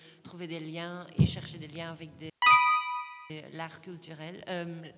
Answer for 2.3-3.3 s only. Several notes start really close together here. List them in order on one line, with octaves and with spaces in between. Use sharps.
B5 D#6 D7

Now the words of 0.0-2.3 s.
trouver des liens et chercher des liens avec